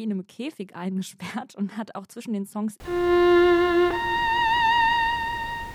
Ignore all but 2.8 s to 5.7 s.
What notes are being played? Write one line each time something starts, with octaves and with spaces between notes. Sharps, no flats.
F4
A#5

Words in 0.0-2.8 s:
wie in einem Käfig eingesperrt und hat auch zwischen den Songs